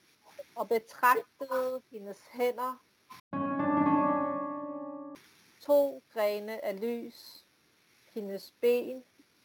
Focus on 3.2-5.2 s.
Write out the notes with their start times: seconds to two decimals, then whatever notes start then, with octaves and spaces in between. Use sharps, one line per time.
3.33 C#4
3.59 D4
3.77 D4
3.86 C#4